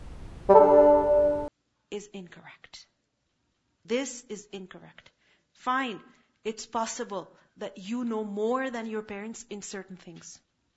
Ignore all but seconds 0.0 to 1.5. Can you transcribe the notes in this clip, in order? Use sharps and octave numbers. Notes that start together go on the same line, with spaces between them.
G3
A4
D4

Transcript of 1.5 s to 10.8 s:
is incorrect. This is incorrect. Fine, it's possible that you know more than your parents in certain things.